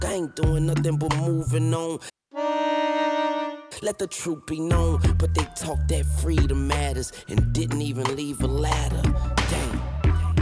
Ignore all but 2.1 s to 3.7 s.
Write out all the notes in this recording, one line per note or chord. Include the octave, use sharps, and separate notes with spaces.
D4 D#4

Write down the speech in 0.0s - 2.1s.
I ain't doing nothing but moving on.